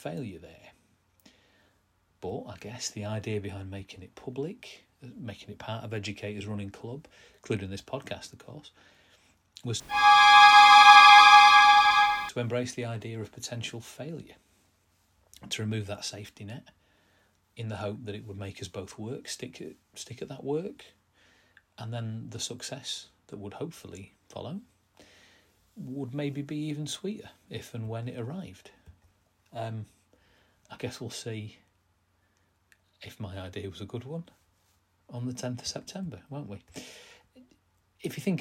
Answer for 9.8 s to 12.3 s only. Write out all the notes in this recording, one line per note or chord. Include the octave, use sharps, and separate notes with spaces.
G#5 C6 D6 D#6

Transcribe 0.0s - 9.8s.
failure there. But I guess the idea behind making it public, making it part of Educators Running Club, including this podcast, of course, was